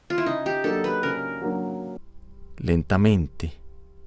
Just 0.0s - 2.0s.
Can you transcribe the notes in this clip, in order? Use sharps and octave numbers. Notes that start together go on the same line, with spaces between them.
F4
E4
C#3 D#4
G4
F#3 A#3 D4 A4
B4
C#3 A#4
F#3 A#3 D4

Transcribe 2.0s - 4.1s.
lentamente